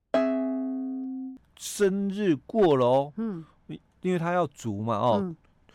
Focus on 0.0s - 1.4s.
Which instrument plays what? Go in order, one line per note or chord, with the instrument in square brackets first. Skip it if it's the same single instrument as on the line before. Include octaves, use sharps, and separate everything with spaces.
[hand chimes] C4 [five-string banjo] G#4 E5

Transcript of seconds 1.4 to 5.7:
生日过了哦，嗯，因为他要足嘛哦，嗯、